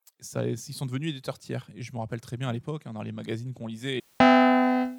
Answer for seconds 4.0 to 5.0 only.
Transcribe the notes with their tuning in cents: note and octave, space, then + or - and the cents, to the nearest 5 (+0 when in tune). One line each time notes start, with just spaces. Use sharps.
B3 +40 E5 +0 G5 +35